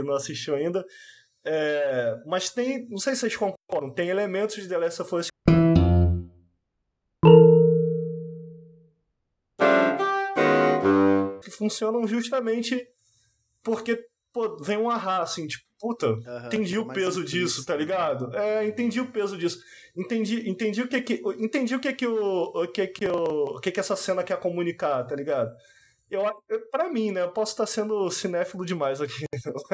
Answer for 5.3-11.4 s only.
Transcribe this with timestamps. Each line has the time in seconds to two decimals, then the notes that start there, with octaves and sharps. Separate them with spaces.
5.48 E3
5.75 F2
7.23 E3 A4 A#4
9.60 C#3 F3 G3 A3 D4
9.99 G4
10.37 D#3 G#3 B3 C#4 F4 F#4
10.83 G2